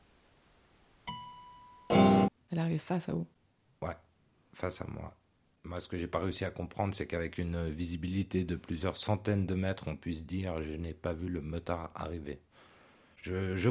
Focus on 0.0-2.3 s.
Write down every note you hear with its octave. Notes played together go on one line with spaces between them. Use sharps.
B5
A#1 G2 C3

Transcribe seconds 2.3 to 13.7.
Elle arrive face à vous? Ouais, face à moi. Moi, ce que j'ai pas réussi à comprendre, c'est qu'avec une visibilité de plusieurs centaines de mètres, on puisse dire je n'ai pas vu le motard arriver. Je je